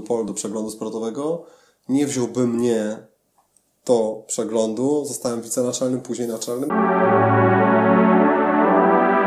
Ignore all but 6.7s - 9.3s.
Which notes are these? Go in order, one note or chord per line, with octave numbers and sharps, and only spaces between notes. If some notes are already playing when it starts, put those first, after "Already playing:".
Already playing: F#3 A3 C#4 G4
A2 G3 C#4 F#4
F#3 A3 C#4
F#3 A3 D4
G3 B3 E4 G4